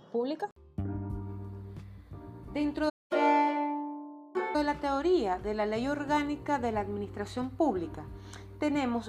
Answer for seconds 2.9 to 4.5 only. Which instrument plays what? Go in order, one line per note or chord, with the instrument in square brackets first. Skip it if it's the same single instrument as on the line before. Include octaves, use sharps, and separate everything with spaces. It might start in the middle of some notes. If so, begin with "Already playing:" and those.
[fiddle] D4 [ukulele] F4 A#4 D#5 G5
[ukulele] F#4 A4 C5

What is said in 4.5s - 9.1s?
de la teoría de la ley orgánica de la administración pública, tenemos